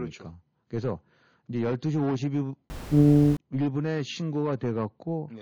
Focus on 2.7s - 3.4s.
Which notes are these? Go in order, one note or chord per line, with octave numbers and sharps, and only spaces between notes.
D3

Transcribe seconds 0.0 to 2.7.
그렇죠. 그래서 이제 12시